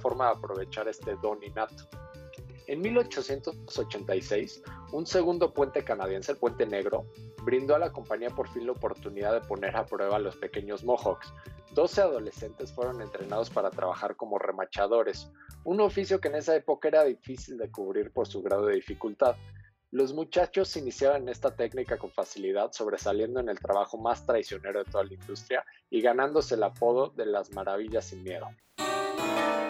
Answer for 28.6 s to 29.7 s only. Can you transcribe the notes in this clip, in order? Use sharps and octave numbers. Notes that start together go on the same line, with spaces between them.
D4 D#4 F#4 G4
D#3 A3 C#4 D#4 E4 B4
B3 D#4 D5 A5 D#7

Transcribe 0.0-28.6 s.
forma de aprovechar este don innato. En 1886, un segundo puente canadiense, el Puente Negro, brindó a la compañía por fin la oportunidad de poner a prueba a los pequeños Mohawks. 12 adolescentes fueron entrenados para trabajar como remachadores, un oficio que en esa época era difícil de cubrir por su grado de dificultad. Los muchachos iniciaban esta técnica con facilidad, sobresaliendo en el trabajo más traicionero de toda la industria y ganándose el apodo de las maravillas sin miedo.